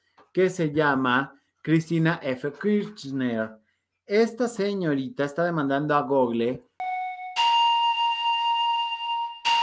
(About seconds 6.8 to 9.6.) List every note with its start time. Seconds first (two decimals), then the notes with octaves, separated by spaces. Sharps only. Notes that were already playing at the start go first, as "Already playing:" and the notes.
Already playing: F#5
7.37 A#5
9.45 A#5